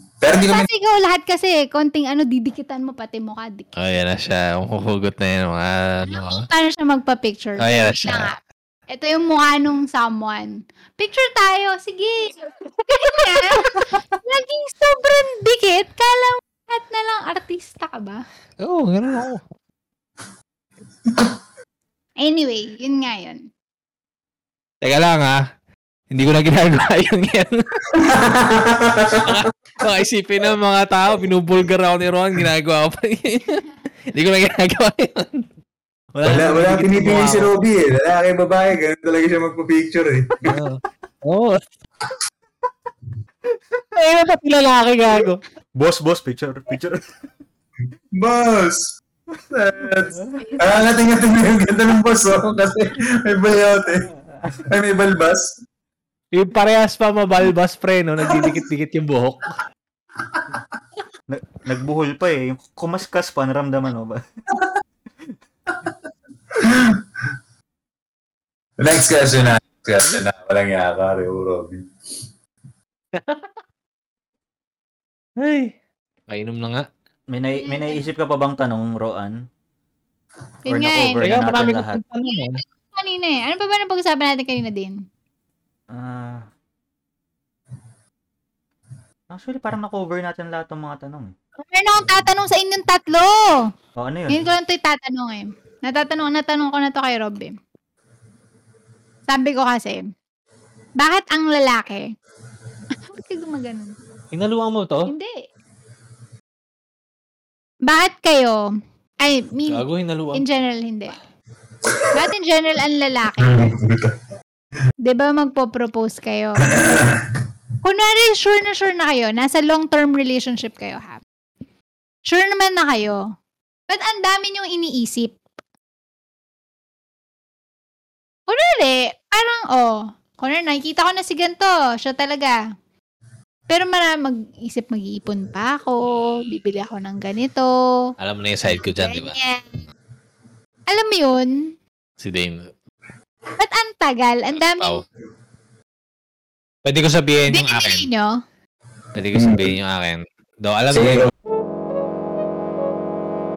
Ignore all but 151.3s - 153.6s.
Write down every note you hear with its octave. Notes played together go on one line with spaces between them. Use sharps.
F#2 E3 G#3 A4
C#5
D#5
C#5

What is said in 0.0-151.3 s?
Pero hindi naman Kasi ikaw lahat kasi, konting ano, didikitan mo pati mukha. Dik- Oh, yan na siya. Umuhugot na yun. Mga, ano. Paano siya magpa-picture? Oh, yan na siya. lang ah. ito yung mukha nung someone. Picture tayo, sige. Ganyan. Laging sobrang dikit. Kala mo lahat na lang artista ka ba? Oo, oh, ganun ako. Anyway, yun nga yun. Teka lang ha. Hindi ko na ginagawa yung yan. Baka isipin ng mga tao, binubulgar ako ni Ron, ginagawa ko pa yun. Hindi ko na ginagawa yun. Wala, wala nakikita pinipili si. Robby eh. Lalaki, babae, ganun talaga siya magpa-picture eh. Oo. Oo. Ay, na pati lalaki gago. Boss, boss, picture, picture. Boss! That's... Ah, nating-nating na yung ganda ng boss oh. Kasi may bayote. Ay, may balbas. Yung parehas pa mabalbas pre, no? Nagdidikit-dikit yung buhok. Nag- nagbuhol pa eh. Yung kumaskas pa, naramdaman mo ba? Next question na. Next question na. Walang yakari, oh, Robby. Ay. Kainom na nga. May, nai- may naisip ka pa bang tanong, Roan? Yun Or nga eh. na-cover na marami natin ko lahat? pang tanong eh. Kanina eh. Ano pa ba na pag-usapan natin kanina din? Ah... actually, parang na-cover natin lahat ng mga tanong. eh. Meron akong tatanong sa inyong tatlo. O, ano yun? Ngayon ko lang ito itatanong eh. Natatanong, natanong ko na to kay Rob eh. Sabi ko kasi, bakit ang lalaki? Bakit ka gumaganon? Hinaluan mo to? Hindi. Bakit kayo, ay, me, Gago, in general, hindi. Bakit in general ang lalaki? Di ba magpo-propose kayo? Kunwari, sure na sure na kayo, nasa long-term relationship kayo, ha? Sure naman na kayo. Ba't ang dami niyong iniisip? Kunwari, parang, oh, kunwari, nakikita ko na si ganito, siya talaga. Pero marami mag-isip, mag-iipon pa ako, bibili ako ng ganito, Alam mo na yung side ko dyan, di ba? Alam mo yun? Si Dane. Ba't ang tagal? Ang dami. Pao. Pwede ko sabihin yung akin. nyo? Pwede ko sabihin yung akin. Do, alam mo Sige, yun.